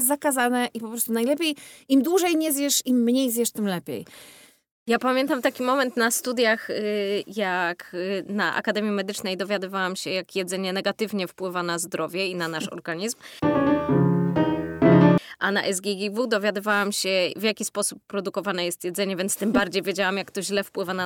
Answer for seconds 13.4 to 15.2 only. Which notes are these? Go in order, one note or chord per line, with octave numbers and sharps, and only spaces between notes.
E2 D4
C#4
D4
C#3 F3
E2 D#4
C#3 F3 E4
D#4
D4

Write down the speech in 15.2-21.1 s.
a na SGGW dowiadywałam się, w jaki sposób produkowane jest jedzenie, więc tym bardziej wiedziałam, jak to źle wpływa na